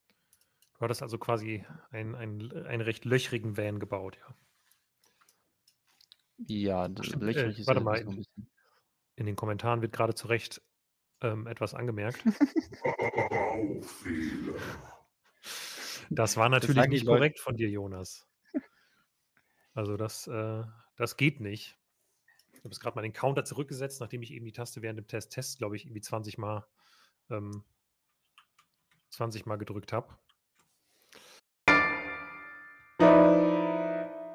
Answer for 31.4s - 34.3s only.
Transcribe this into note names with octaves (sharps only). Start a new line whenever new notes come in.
D6 F6 A6 C7 D7
F3 D#4 E4 B4 D5